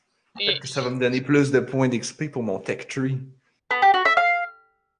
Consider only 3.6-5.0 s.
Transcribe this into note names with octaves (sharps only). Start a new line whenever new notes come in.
B3
G4
F#4
E5
F5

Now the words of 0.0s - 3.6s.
Peut-être que ça va me donner plus de points d'XP pour mon tech tree.